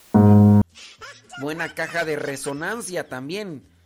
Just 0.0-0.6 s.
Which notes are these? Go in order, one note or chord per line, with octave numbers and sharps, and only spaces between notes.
G#2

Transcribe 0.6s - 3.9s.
buena caja de resonancia también.